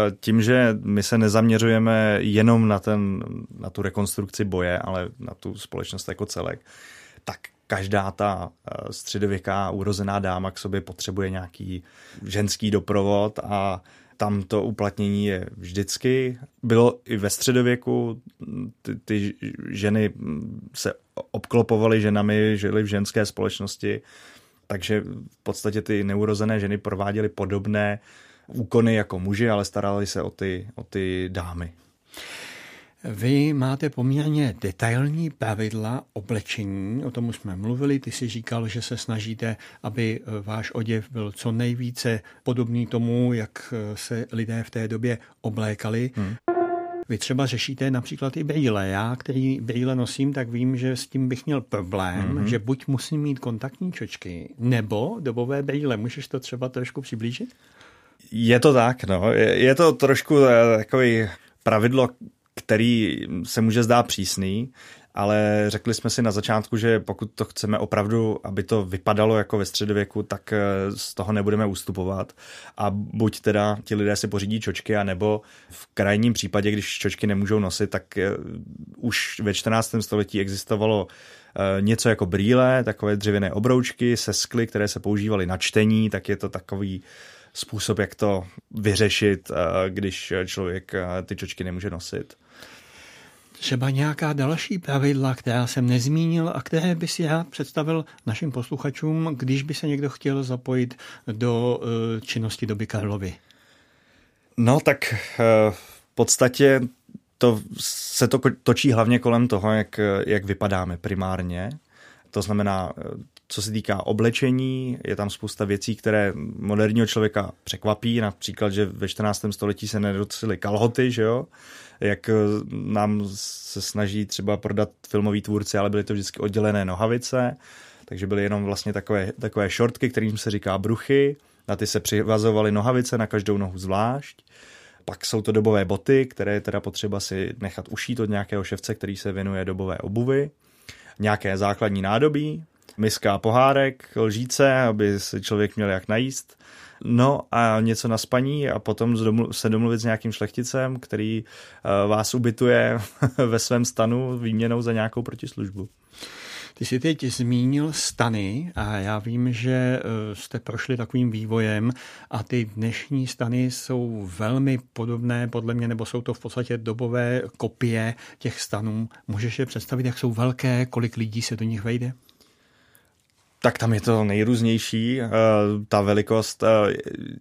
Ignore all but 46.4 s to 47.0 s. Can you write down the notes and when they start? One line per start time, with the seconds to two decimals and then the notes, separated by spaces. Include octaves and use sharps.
46.48 F4
46.54 F#4
46.61 F4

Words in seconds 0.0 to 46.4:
tím, že my se nezaměřujeme jenom na, ten, na tu rekonstrukci boje, ale na tu společnost jako celek, tak každá ta eh, středověká urozená dáma k sobě potřebuje nějaký ženský doprovod a tam to uplatnění je vždycky. Bylo i ve středověku, ty, ty ženy se obklopovaly ženami, žily v ženské společnosti, takže v podstatě ty neurozené ženy prováděly podobné úkony jako muži, ale starali se o ty, o ty dámy. Vy máte poměrně detailní pravidla oblečení, o tom už jsme mluvili. Ty si říkal, že se snažíte, aby eh, váš oděv byl co nejvíce podobný tomu, jak eh, se lidé v té době oblékali. Hmm.